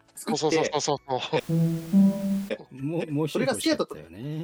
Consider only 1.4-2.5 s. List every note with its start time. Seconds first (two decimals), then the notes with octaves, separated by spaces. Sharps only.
1.49 E3
1.93 G3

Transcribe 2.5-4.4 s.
えもう、もう一人欲しかったよね。